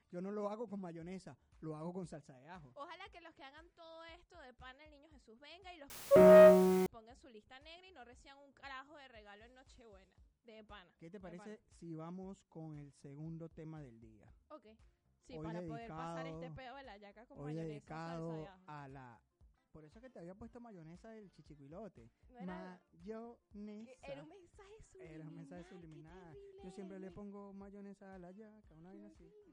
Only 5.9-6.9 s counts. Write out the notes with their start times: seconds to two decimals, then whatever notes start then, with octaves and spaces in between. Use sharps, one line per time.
6.11 C#5
6.16 F#3 D#5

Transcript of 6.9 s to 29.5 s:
ponga en su lista negra y no reciban un carajo de regalo en Nochebuena. De pana. ¿Qué te de parece si vamos con el segundo tema del día? Ok. Sí, Hoy para poder pasar este pedo de la yaca con Hoy mayonesa dedicado salsa de ajo. a la... Por eso que te había puesto mayonesa del chichicuilote. No era- Mayonesa. Era un mensaje subliminal. Era un mensaje qué subliminal. Yo siempre le pongo mayonesa a la yaca, una vaina así.